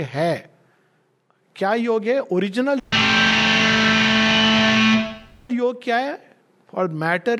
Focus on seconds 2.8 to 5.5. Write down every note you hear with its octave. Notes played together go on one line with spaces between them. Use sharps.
A3 G4